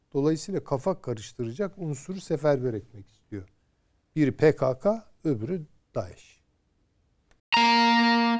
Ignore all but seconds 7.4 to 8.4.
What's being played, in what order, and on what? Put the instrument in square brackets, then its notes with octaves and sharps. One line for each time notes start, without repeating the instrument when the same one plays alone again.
[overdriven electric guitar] A#3 A#5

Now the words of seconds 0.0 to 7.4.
dolayısıyla kafa karıştıracak unsuru seferber etmek istiyor. Biri PKK, öbürü DAEŞ.